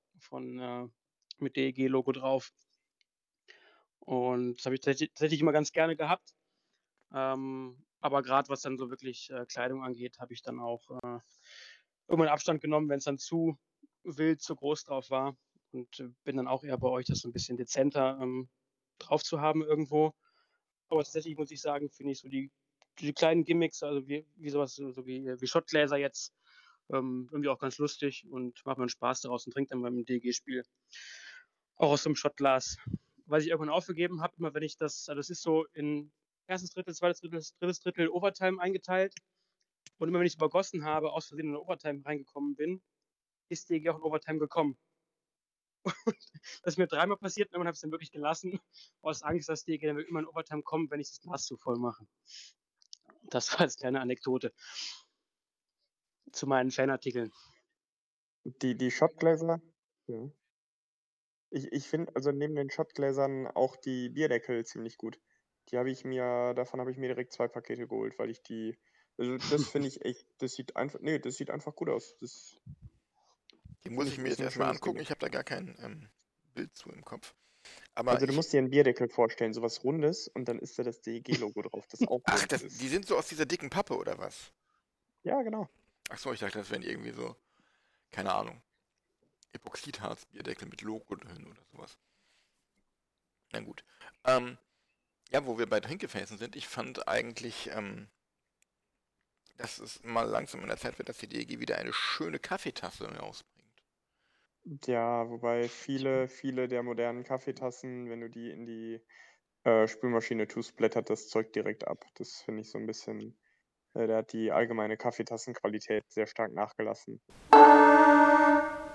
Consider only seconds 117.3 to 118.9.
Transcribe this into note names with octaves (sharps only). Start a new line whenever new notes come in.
D4 D#4 A4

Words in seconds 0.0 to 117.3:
von, äh, mit DEG-Logo drauf. Und das habe ich tatsächlich immer ganz gerne gehabt. Ähm, aber gerade was dann so wirklich äh, Kleidung angeht, habe ich dann auch äh, irgendwann Abstand genommen, wenn es dann zu wild, zu groß drauf war. Und äh, bin dann auch eher bei euch, das so ein bisschen dezenter ähm, drauf zu haben irgendwo. Aber tatsächlich muss ich sagen, finde ich so die, die kleinen Gimmicks, also wie, wie sowas, so wie, wie Schottgläser jetzt, ähm, irgendwie auch ganz lustig und macht man Spaß daraus und trinkt dann beim DG-Spiel auch aus so einem Schottglas. Was ich irgendwann aufgegeben habe, immer wenn ich das, also das ist so in erstes Drittel, zweites Drittel, drittes Drittel Overtime eingeteilt. Und immer wenn ich es übergossen habe, aus Versehen in eine Overtime reingekommen bin, ist DG auch in Overtime gekommen. Und das ist mir dreimal passiert und habe ich es dann wirklich gelassen, aus Angst, dass DG dann immer in Overtime kommt, wenn ich das Glas zu voll mache. Das war als kleine Anekdote zu meinen Fanartikeln. Die, die Shotgläser, ja. Ich, ich finde also neben den Shotgläsern auch die Bierdeckel ziemlich gut. Die habe ich mir, davon habe ich mir direkt zwei Pakete geholt, weil ich die, also das finde ich echt, das sieht einfach, nee, das sieht einfach gut aus. Das, Die muss ich mir jetzt erstmal angucken. Ich habe da gar kein ähm, Bild zu im Kopf. Aber also du ich, musst dir einen Bierdeckel vorstellen, sowas Rundes und dann ist da das DEG-Logo drauf, das auch ach, das, die sind so aus dieser dicken Pappe oder was? Ja, genau. Ach so, ich dachte, das wären irgendwie so, keine Ahnung, Epoxidharz-Bierdeckel mit Logo drin oder sowas. Na gut. Ähm, ja, wo wir bei Trinkgefäßen sind, ich fand eigentlich, ähm, dass es mal langsam in der Zeit wird, dass die DEG wieder eine schöne Kaffeetasse rausbringt. Ja, wobei viele, viele der modernen Kaffeetassen, wenn du die in die äh, Spülmaschine tust, blättert das Zeug direkt ab. Das finde ich so ein bisschen, äh, da hat die allgemeine Kaffeetassenqualität sehr stark nachgelassen.